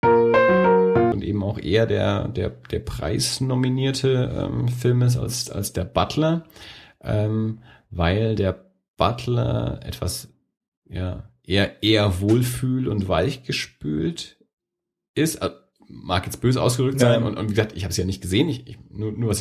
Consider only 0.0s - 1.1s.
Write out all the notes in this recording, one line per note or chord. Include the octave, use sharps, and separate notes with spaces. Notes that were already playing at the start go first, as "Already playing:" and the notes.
A#2 A#4
C5
F#3
A#4
A#2 F4